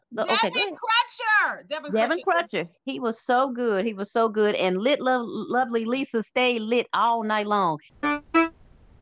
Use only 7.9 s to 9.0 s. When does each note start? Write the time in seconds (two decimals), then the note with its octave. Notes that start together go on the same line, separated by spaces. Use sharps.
8.04 D4
8.34 E4